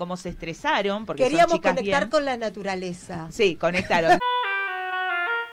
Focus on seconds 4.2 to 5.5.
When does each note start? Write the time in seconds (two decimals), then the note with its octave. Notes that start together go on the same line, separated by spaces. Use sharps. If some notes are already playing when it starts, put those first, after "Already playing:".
4.21 B4
4.44 G4
4.68 F#4
4.92 F#4
5.10 F4
5.27 A#4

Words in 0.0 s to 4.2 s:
como se estresaron, porque Queríamos son chicas conectar bien, con la naturaleza. Sí, conectaron